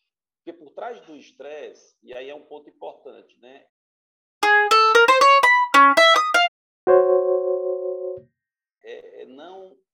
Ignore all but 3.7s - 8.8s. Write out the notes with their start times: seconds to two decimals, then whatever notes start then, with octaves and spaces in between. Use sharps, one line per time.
4.43 G#4
4.71 A4
4.95 A#4
5.08 C5
5.21 C#5
5.43 B5
5.74 C#4
5.97 E5
6.16 D#6
6.34 F5
6.87 F#4 C5 C#5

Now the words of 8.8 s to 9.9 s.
é, é não